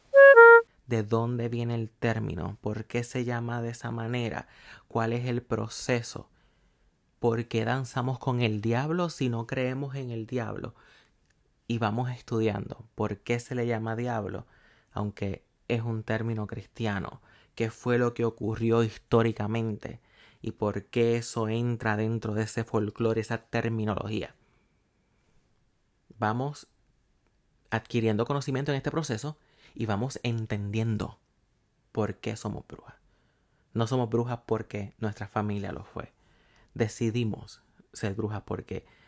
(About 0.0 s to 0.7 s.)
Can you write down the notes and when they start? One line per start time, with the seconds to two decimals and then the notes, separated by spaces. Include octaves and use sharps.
0.14 C#5
0.35 A#4